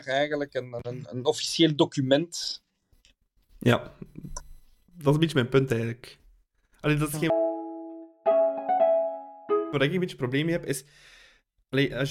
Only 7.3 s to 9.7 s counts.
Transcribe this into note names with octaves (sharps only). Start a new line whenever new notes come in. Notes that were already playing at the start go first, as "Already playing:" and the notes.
Already playing: E4 A4 E5 G#5
C#4 G#4 E5 G#5
G#5
F#5
E5 G#5
E4 G#4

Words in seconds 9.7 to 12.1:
waar ik een beetje probleem mee heb, is... Als